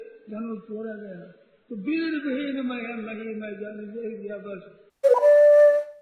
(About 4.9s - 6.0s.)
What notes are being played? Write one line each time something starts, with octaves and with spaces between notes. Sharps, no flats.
C#5
B4
B5
D5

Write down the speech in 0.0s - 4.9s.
धनुष तोड़ा गया? तो वीर विहीन मैं नहीं मैं जाने दे दिया बस